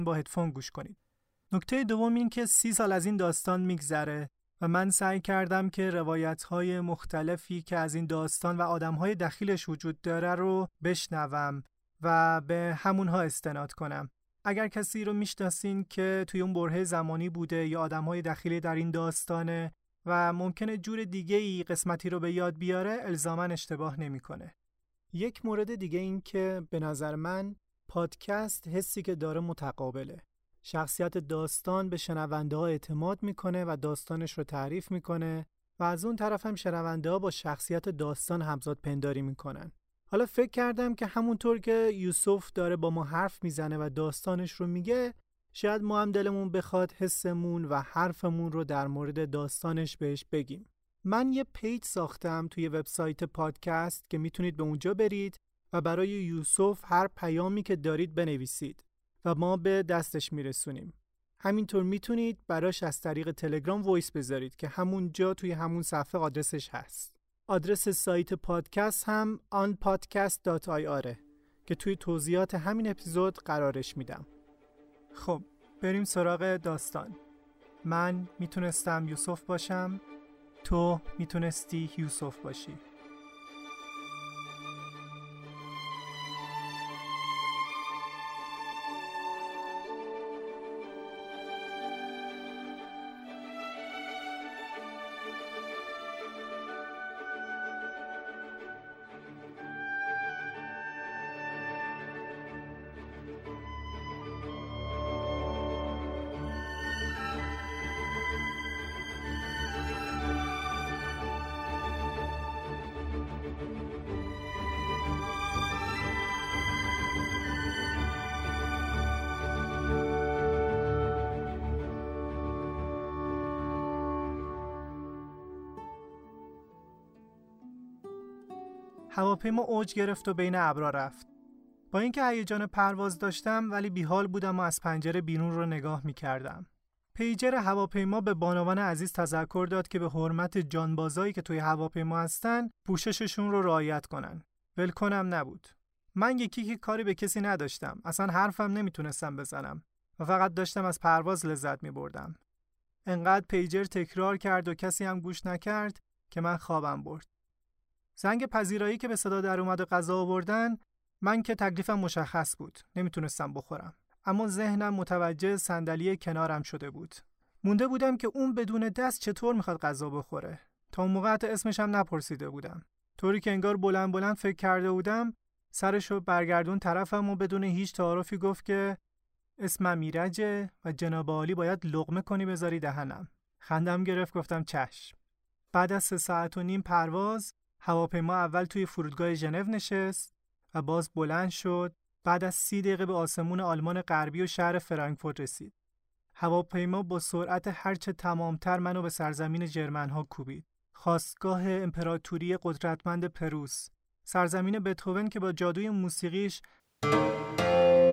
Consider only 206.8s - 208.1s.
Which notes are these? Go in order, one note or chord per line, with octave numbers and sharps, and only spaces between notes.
D3
D#2 D#3
F2 F3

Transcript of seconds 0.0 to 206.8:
با هدفون گوش کنید. نکته دوم این که سی سال از این داستان میگذره. و من سعی کردم که روایت های مختلفی که از این داستان و آدم های دخیلش وجود داره رو بشنوم و به همونها استناد کنم. اگر کسی رو می‌شناسین که توی اون برهه زمانی بوده یا آدم های دخیلی در این داستانه و ممکنه جور دیگه ای قسمتی رو به یاد بیاره الزامن اشتباه نمی‌کنه. یک مورد دیگه این که به نظر من پادکست حسی که داره متقابله. شخصیت داستان به شنونده ها اعتماد می‌کنه و داستانش رو تعریف می‌کنه و از اون طرف هم شنونده ها با شخصیت داستان همزاد پنداری می‌کنن. حالا فکر کردم که همونطور که یوسف داره با ما حرف می‌زنه و داستانش رو میگه شاید ما هم دلمون بخواد حسمون و حرفمون رو در مورد داستانش بهش بگیم. من یه پیج ساختم توی وبسایت پادکست که می‌تونید به اونجا برید و برای یوسف هر پیامی که دارید بنویسید. و ما به دستش میرسونیم. همینطور می‌تونید براش از طریق تلگرام وایس بذارید که همونجا توی همون صفحه آدرسش هست. آدرس سایت پادکست هم onpodcast.ir که توی توضیحات همین اپیزود قرارش میدم. خب بریم سراغ داستان. من می‌تونستم یوسف باشم تو می‌تونستی یوسف باشی. هواپیما اوج گرفت و بین ابرا رفت. با اینکه هیجان پرواز داشتم ولی بیحال بودم و از پنجره بیرون رو نگاه می کردم. پیجر هواپیما به بانوان عزیز تذکر داد که به حرمت جانبازایی که توی هواپیما هستن پوشششون رو رعایت کنن. ولکنم نبود. من یکی که کاری به کسی نداشتم. اصلا حرفم نمی‌تونستم بزنم و فقط داشتم از پرواز لذت می بردم. انقدر پیجر تکرار کرد و کسی هم گوش نکرد که من خوابم برد. زنگ پذیرایی که به صدا در اومد و غذا آوردن من که تکلیفم مشخص بود. نمی‌تونستم بخورم. اما ذهنم متوجه صندلی کنارم شده بود. مونده بودم که اون بدون دست چطور می‌خواد غذا بخوره. تا اون موقع اسمش هم نپرسیده بودم. طوری که انگار بلند بلند فکر کرده بودم سرشو برگردون طرفم و بدون هیچ تعارفی گفت که اسمم میرجه و جناب عالی باید لغمه کنی بذاری دهنم. خندم گرفت گفتم چشم. بعد از سه ساعت و نیم پرواز هواپیما اول توی فرودگاه ژنو نشست و باز بلند شد بعد از سی دقیقه به آسمون آلمان غربی و شهر فرانکفورت رسید. هواپیما با سرعت هرچه تمامتر منو به سرزمین جرمن ها کوبید. خواستگاه امپراتوری قدرتمند پروس سرزمین بتهوون که با جادوی موسیقیش